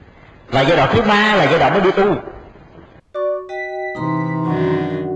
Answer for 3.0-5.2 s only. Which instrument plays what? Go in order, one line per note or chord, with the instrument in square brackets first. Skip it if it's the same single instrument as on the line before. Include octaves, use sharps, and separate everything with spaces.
[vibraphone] F#4 C#6 [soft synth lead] D5
[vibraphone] F#4 D#5 G5 [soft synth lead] B6
[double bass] C3 E3 [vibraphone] D#4 A#5 C6
[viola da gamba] F#2 D#3 D4 [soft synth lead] F#4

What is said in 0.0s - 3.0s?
Và giai đoạn thứ ba là giai đoạn mới đi tu.